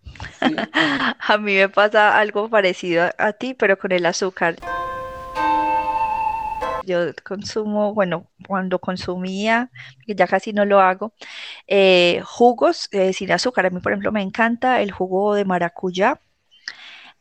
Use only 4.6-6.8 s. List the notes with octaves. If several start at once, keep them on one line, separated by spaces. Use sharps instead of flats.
F4 C5
D#4 E4 C5 A5
B3 C5 E5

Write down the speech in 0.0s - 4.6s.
A mí me pasa algo parecido a, ti, pero con el azúcar.